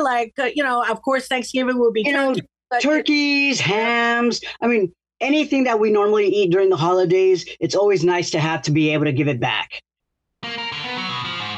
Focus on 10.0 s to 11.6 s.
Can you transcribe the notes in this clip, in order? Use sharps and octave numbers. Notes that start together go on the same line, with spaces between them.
A#3
A#4
D3
B3
F#3
B2
F3
G#2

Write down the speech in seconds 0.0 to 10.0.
Like uh, you know, of course, Thanksgiving will be you know turkeys, hams. I mean, anything that we normally eat during the holidays. It's always nice to have to be able to give it back.